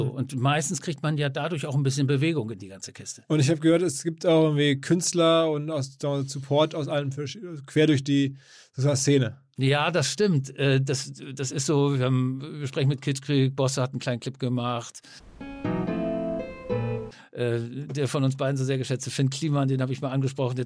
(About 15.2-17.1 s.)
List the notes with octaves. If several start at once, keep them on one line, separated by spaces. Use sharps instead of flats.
C#4
B2 E3 F#3 D#4
F3 A3 C4 E4
C5
A#2 A3 A4 B4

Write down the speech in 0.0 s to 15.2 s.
Und meistens kriegt man ja dadurch auch ein bisschen Bewegung in die ganze Kiste. Und ich habe gehört, es gibt auch irgendwie Künstler und aus, Support aus allen quer durch die Szene. Ja, das stimmt. Äh, das, das ist so, wir, haben, wir sprechen mit Kitzkrieg, Bosse hat einen kleinen Clip gemacht.